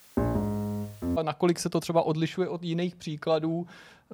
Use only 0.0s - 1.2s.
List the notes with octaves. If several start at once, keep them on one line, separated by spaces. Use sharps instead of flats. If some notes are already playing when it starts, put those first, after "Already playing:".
A#1
G#2
F2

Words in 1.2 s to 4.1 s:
a nakolik se to třeba odlišuje od jiných příkladů